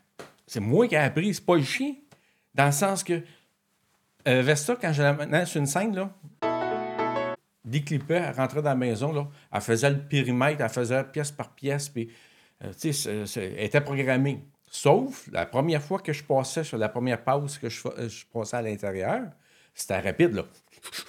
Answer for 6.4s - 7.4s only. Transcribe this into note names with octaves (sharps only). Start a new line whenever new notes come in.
B2 E4 A4
F#4
A3
B2 E4 A4
C#5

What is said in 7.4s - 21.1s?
déclipait, elle rentrait dans la maison, là, elle faisait le périmètre, elle faisait pièce par pièce, puis, euh, tu sais, elle était programmée. Sauf la première fois que je passais sur la première pause que je, je passais à l'intérieur, c'était rapide, là